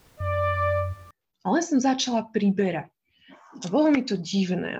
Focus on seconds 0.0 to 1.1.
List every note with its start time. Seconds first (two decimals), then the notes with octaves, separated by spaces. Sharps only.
0.20 F#2 D5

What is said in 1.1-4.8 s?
ale som začala priberať. A bolo mi to divné.